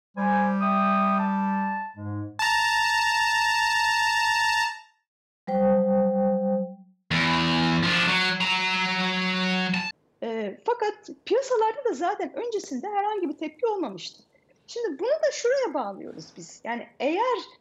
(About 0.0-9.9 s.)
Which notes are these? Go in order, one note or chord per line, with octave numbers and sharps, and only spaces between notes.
G3 C5 G#5
E5 G5 D#6
A5
G#2 G#3
A5 A#5
F#3 G3 C5 G5
E2
F3 D4
F#3
F#3 A#5
A5